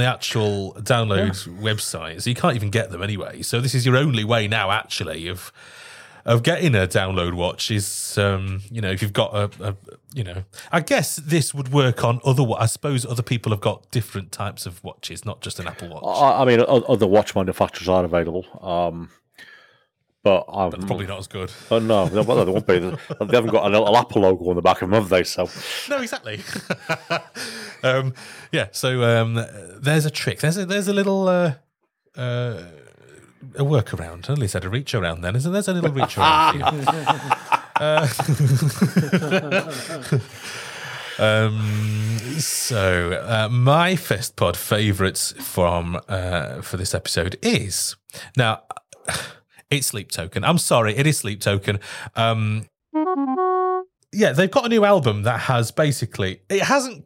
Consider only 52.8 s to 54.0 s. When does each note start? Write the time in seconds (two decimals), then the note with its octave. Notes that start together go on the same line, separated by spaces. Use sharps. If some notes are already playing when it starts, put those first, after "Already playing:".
52.95 D#4
53.05 F#4
53.16 C#4
53.26 C4
53.36 F#4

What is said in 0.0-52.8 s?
the actual download website, so you can't even get them anyway. So this is your only way now, actually, of of getting a download watch is, um, you know, if you've got a, a, you know, I guess this would work on other. I suppose other people have got different types of watches, not just an Apple Watch. I, I mean, other watch manufacturers are available. Um, but That's probably not as good. Oh, no, they, well, they won't be. They haven't got a little Apple logo on the back of them, have they? So, No, exactly. um, yeah. So um, there's a trick. There's a there's a little. Uh, uh, a workaround, at least had a reach around then. Isn't there? There's a little reach around. Uh, um, so uh, my Festpod favourites from uh, for this episode is now It's Sleep Token. I'm sorry, it is Sleep Token. Um,